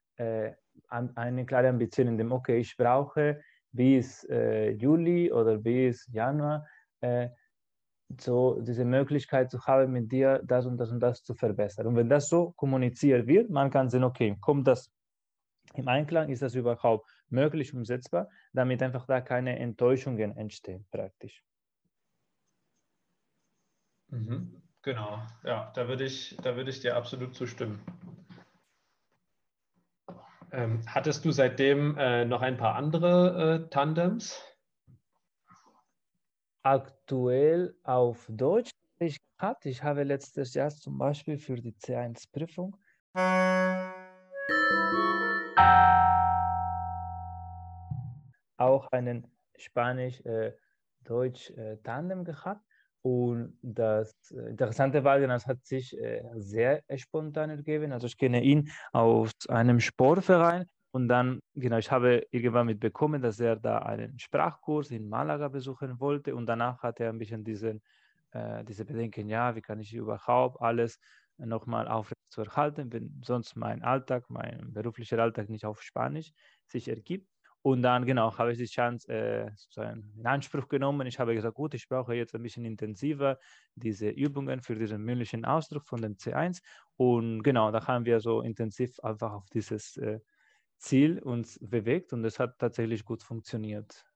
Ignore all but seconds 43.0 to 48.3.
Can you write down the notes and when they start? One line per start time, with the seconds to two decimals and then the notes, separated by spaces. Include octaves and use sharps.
43.16 F#3
44.32 C#5
44.49 D#4 B4 C5 E6 A6 A#6
44.71 G3 E4 B4
44.92 E4 F4 G#4 C#6
45.20 A#4
45.57 F2 F#5 G5 A#5 E6 G6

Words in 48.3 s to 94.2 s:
auch einen Spanisch-Deutsch-Tandem äh, gehabt. Und das äh, Interessante war, das hat sich äh, sehr spontan ergeben. Also ich kenne ihn aus einem Sportverein und dann, genau, ich habe irgendwann mitbekommen, dass er da einen Sprachkurs in Malaga besuchen wollte und danach hat er ein bisschen diesen äh, diese Bedenken, ja, wie kann ich überhaupt alles nochmal aufrecht zu erhalten, wenn sonst mein Alltag, mein beruflicher Alltag nicht auf Spanisch sich ergibt. Und dann, genau, habe ich die Chance äh, in Anspruch genommen. Ich habe gesagt, gut, ich brauche jetzt ein bisschen intensiver diese Übungen für diesen mündlichen Ausdruck von dem C1. Und genau, da haben wir so intensiv einfach auf dieses äh, Ziel uns bewegt und es hat tatsächlich gut funktioniert.